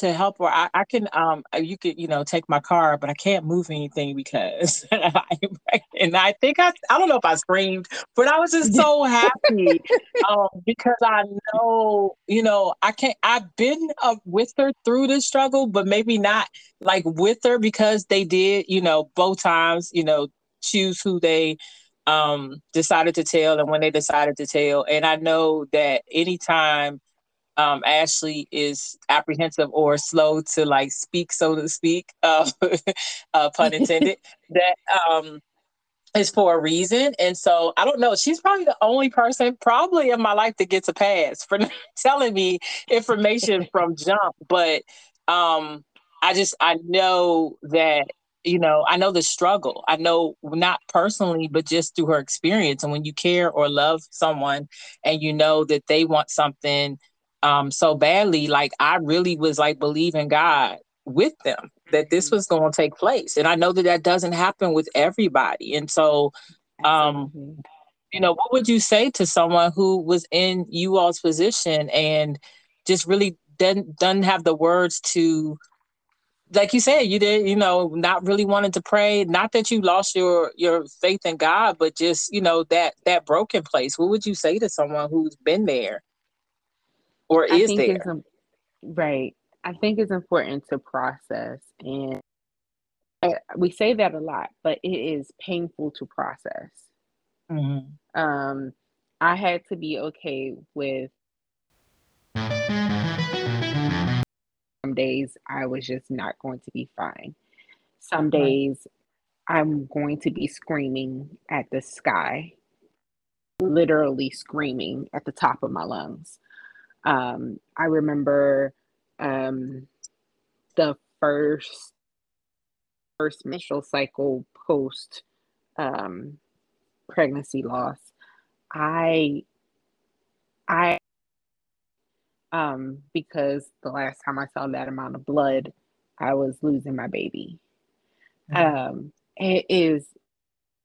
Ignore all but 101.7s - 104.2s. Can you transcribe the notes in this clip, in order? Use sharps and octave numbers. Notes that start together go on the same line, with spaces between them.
A2
D5
G#3
G#2
E3
B4
F#4
A#2
E4
D3
F2
B2